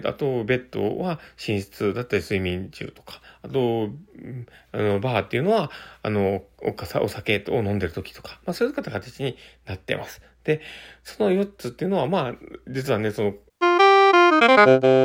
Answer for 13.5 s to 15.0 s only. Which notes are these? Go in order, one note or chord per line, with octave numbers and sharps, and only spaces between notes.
F4
G4
F4
D#4
A#3
C4
G#3
C3
C3